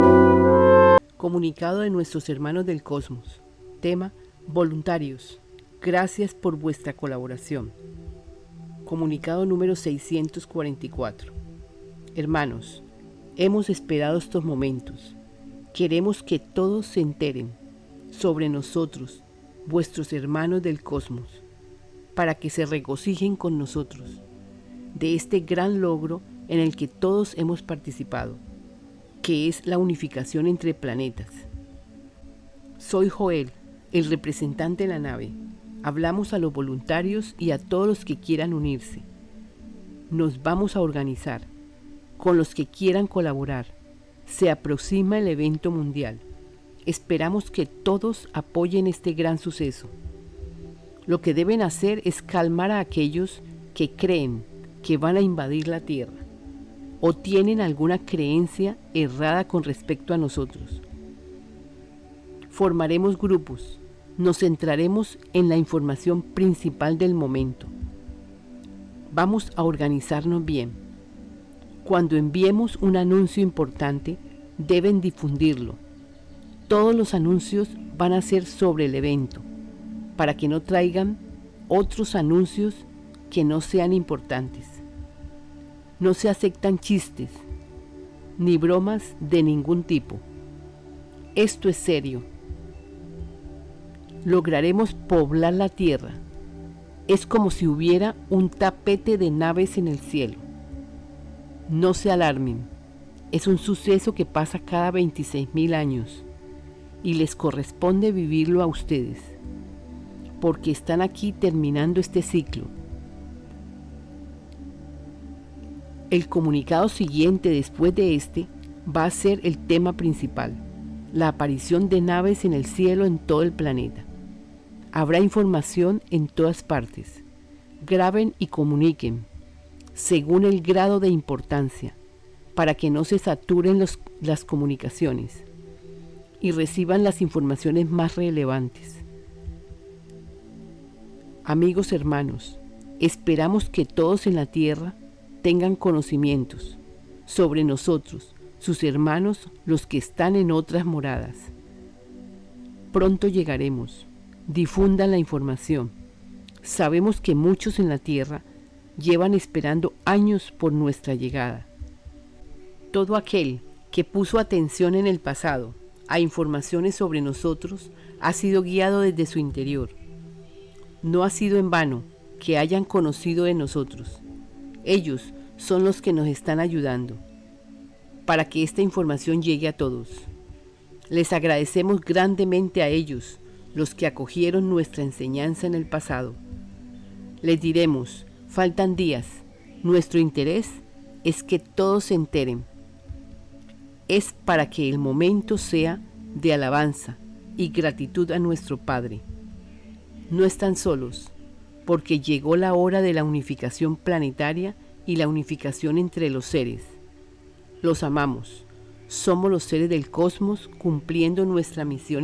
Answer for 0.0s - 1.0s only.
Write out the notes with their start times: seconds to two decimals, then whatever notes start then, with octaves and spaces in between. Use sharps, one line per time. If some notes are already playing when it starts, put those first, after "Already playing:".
Already playing: F#2 F#3 C4 E4 G4 B4
0.43 A4 C5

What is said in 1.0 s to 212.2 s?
comunicado de nuestros hermanos del cosmos. Tema, voluntarios. Gracias por vuestra colaboración. Comunicado número 644. Hermanos, hemos esperado estos momentos. Queremos que todos se enteren sobre nosotros, vuestros hermanos del cosmos, para que se regocijen con nosotros de este gran logro en el que todos hemos participado que es la unificación entre planetas. Soy Joel, el representante de la nave. Hablamos a los voluntarios y a todos los que quieran unirse. Nos vamos a organizar con los que quieran colaborar. Se aproxima el evento mundial. Esperamos que todos apoyen este gran suceso. Lo que deben hacer es calmar a aquellos que creen que van a invadir la Tierra o tienen alguna creencia errada con respecto a nosotros. Formaremos grupos, nos centraremos en la información principal del momento. Vamos a organizarnos bien. Cuando enviemos un anuncio importante, deben difundirlo. Todos los anuncios van a ser sobre el evento, para que no traigan otros anuncios que no sean importantes. No se aceptan chistes ni bromas de ningún tipo. Esto es serio. Lograremos poblar la tierra. Es como si hubiera un tapete de naves en el cielo. No se alarmen. Es un suceso que pasa cada 26 mil años y les corresponde vivirlo a ustedes, porque están aquí terminando este ciclo El comunicado siguiente después de este va a ser el tema principal, la aparición de naves en el cielo en todo el planeta. Habrá información en todas partes. Graben y comuniquen, según el grado de importancia, para que no se saturen las comunicaciones y reciban las informaciones más relevantes. Amigos hermanos, esperamos que todos en la Tierra tengan conocimientos sobre nosotros, sus hermanos, los que están en otras moradas. Pronto llegaremos. Difundan la información. Sabemos que muchos en la tierra llevan esperando años por nuestra llegada. Todo aquel que puso atención en el pasado a informaciones sobre nosotros ha sido guiado desde su interior. No ha sido en vano que hayan conocido de nosotros. Ellos son los que nos están ayudando para que esta información llegue a todos. Les agradecemos grandemente a ellos, los que acogieron nuestra enseñanza en el pasado. Les diremos, faltan días, nuestro interés es que todos se enteren. Es para que el momento sea de alabanza y gratitud a nuestro Padre. No están solos, porque llegó la hora de la unificación planetaria y la unificación entre los seres. Los amamos. Somos los seres del cosmos cumpliendo nuestra misión